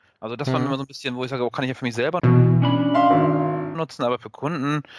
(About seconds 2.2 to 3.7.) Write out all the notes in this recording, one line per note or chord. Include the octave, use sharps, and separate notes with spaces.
B2 E3
C#4 D4 B5
E5 F5 C6
G#1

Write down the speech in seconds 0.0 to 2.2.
Also das mhm. war immer so ein bisschen, wo ich sage, oh, kann ich ja für mich selber